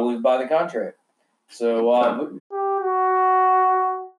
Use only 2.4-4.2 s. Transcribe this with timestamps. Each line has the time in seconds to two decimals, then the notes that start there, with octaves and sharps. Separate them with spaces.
2.52 G4
2.80 F#4